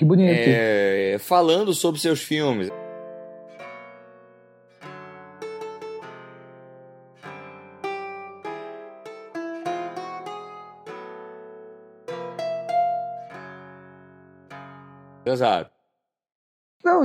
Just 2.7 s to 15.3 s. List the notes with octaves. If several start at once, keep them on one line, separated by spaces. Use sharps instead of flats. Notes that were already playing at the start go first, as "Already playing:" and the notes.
Already playing: D3 F3 A3 C5
B2 F#3 A#3 C#5
F#2 D3 F#3
A4
A4
A4
C3 F3 G#3 C4
F#2 D3 G3 C4
G4
D#3 G3 C4 E4 G#4
A4
E4
E2 B2 G#3 C4 F4
F#4
G#4
A2 F#3 B3 A4
C3 F3 A#3 B4
E5
F5
F#2 C#3 F#3
F#2 C#3